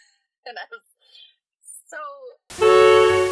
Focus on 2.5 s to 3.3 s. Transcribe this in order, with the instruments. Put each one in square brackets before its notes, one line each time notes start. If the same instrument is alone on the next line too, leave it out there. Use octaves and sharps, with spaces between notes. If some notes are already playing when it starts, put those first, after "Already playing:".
[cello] F#4 C#5 [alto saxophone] A4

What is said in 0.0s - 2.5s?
and I was so